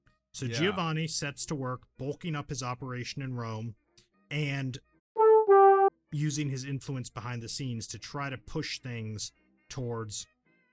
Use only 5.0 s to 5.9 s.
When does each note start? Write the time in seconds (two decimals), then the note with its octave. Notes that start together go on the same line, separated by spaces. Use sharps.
5.18 A4
5.49 G4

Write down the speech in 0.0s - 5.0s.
So Yeah. Giovanni sets to work bulking up his operation in Rome and